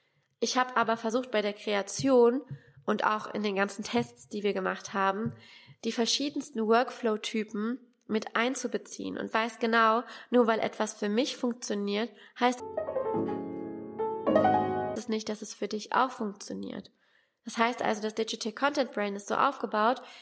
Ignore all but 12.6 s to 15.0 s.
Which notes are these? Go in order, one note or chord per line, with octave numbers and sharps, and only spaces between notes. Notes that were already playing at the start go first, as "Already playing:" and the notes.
Already playing: F#2 G#4 A4
D#5
C#5
C5
A4
A2 F#3 C#4 G#4
G#4
A4
G#2 D#3 A3 C4 D#4 C#5
D#5
F#5
G#5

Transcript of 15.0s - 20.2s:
es nicht, dass es für dich auch funktioniert. Das heißt also, das Digital Content Brain ist so aufgebaut,